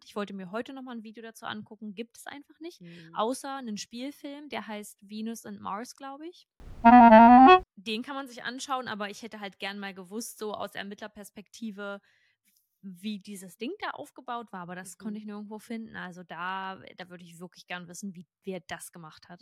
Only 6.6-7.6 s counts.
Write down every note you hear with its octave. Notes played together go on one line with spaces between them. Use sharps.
A#3
B3
A#3
A3
A#3
B3
C4
F#4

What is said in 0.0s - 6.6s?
Ich wollte mir heute noch mal ein Video dazu angucken. Gibt es einfach nicht. Außer einen Spielfilm, der heißt Venus and Mars, glaube ich.